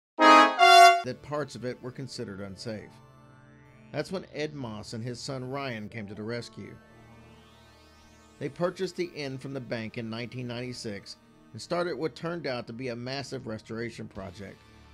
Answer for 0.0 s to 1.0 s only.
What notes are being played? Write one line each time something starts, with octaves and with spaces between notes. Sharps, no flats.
A3 C4 D#4 E4 G#4
F#4 F5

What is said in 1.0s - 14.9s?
that parts of it were considered unsafe. That's when Ed Moss and his son Ryan came to the rescue. They purchased the inn from the bank in 1996 and started what turned out to be a massive restoration project,